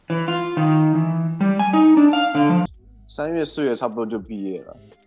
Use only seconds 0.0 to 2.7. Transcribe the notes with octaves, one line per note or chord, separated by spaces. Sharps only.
E3
F4
D#3
E3
G3
G#5
D#4
D4
F5
D3
F3